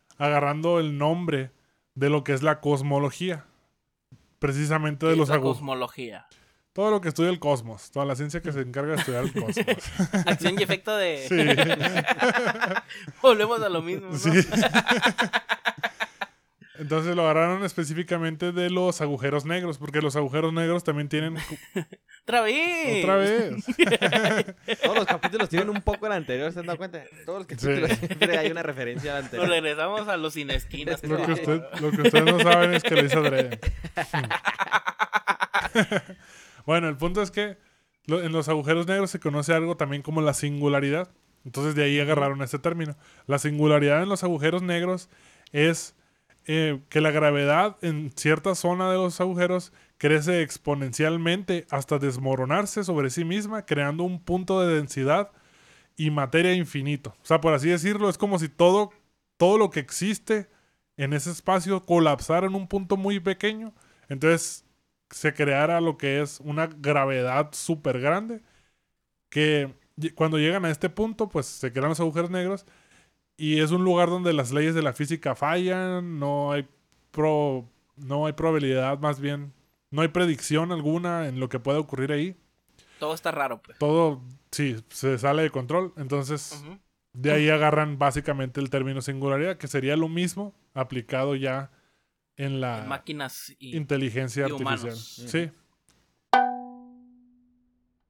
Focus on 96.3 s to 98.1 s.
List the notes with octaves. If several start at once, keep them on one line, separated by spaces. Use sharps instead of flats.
B3 G5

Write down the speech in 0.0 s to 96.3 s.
agarrando el nombre de lo que es la cosmología. Precisamente de los la agujeros. cosmología. Todo lo que estudia el cosmos. Toda la ciencia que se encarga de estudiar el cosmos. Acción y efecto de. Sí. Volvemos a lo mismo. ¿no? Sí. Entonces lo agarraron específicamente de los agujeros negros, porque los agujeros negros también tienen Otra vez. otra vez. Todos los capítulos tienen un poco el anterior, ¿se han dado cuenta? Todos los capítulos Sí. siempre hay una referencia al Nos anterior. regresamos a los sin esquinas. Lo que, usted- lo que ustedes no saben es que lo hizo adrede. bueno, el punto es que lo- en los agujeros negros se conoce algo también como la singularidad. Entonces de ahí agarraron este término. La singularidad en los agujeros negros es eh, que la gravedad en cierta zona de los agujeros crece exponencialmente hasta desmoronarse sobre sí misma, creando un punto de densidad y materia infinito. O sea, por así decirlo, es como si todo, todo lo que existe en ese espacio colapsara en un punto muy pequeño. Entonces se creara lo que es una gravedad súper grande. Que cuando llegan a este punto, pues se crean los agujeros negros. Y es un lugar donde las leyes de la física fallan. No hay, pro, no hay probabilidad, más bien. No hay predicción alguna en lo que pueda ocurrir ahí. Todo está raro, pues. Todo, sí, se sale de control. Entonces, de ahí agarran básicamente el término singularidad, que sería lo mismo aplicado ya en la Máquinas y. inteligencia y artificial. humanos. Sí.